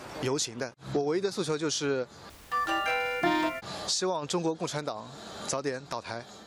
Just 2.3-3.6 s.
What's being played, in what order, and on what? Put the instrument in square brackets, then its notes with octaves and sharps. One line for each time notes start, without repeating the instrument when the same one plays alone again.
[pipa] B3 [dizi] D6 [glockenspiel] A6
[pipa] G#3 G4 D5 [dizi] E4 [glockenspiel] F6 F7
[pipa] C4 E5 G5 [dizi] B4 [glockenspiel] F6 C7 D7
[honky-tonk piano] F3 F5 A6 [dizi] D#4 [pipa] C6
[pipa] C5 [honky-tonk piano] E5